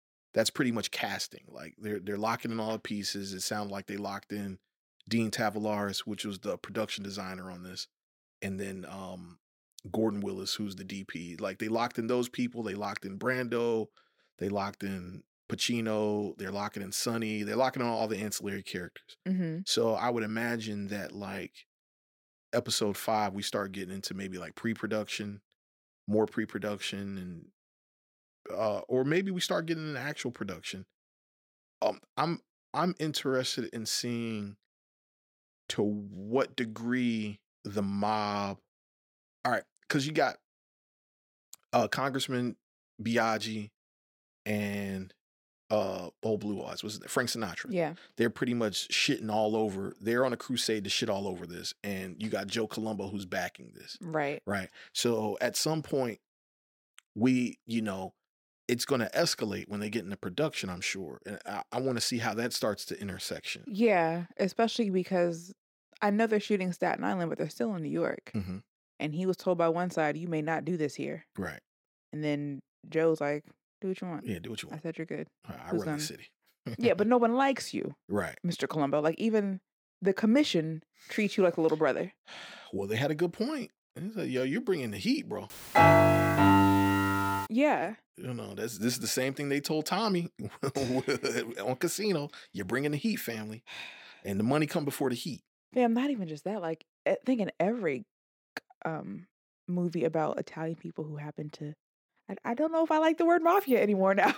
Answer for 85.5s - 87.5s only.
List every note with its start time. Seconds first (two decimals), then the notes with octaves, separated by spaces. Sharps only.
85.75 G1 E5 G#5 B6
86.37 G2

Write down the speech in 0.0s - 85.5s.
that's pretty much casting. Like they're they're locking in all the pieces. It sounded like they locked in Dean Tavoularis, which was the production designer on this, and then um Gordon Willis, who's the DP. Like they locked in those people. They locked in Brando. They locked in Pacino. They're locking in Sonny. They're locking on all the ancillary characters. mhm. So I would imagine that like episode five, we start getting into maybe like pre-production, more pre-production, and uh, or maybe we start getting into actual production. Um, I'm I'm interested in seeing to what degree the mob. All right, because you got uh Congressman Biaggi and uh old blue eyes was it Frank Sinatra. Yeah. They're pretty much shitting all over. They're on a crusade to shit all over this, and you got Joe Colombo who's backing this. Right. Right. So at some point, we, you know, it's going to escalate when they get into production, I'm sure. And I, I want to see how that starts to intersection. Yeah. Especially because I know they're shooting Staten Island, but they're still in New York. hmm And he was told by one side, you may not do this here. Right. And then Joe's like, do what you want. Yeah, do what you want. I said you're good. I, I run the city. yeah, but no one likes you, Right. Mr. Colombo. Like even the commission treats you like a little brother. Well, they had a good point. It's like, Yo, you're bringing the heat, bro.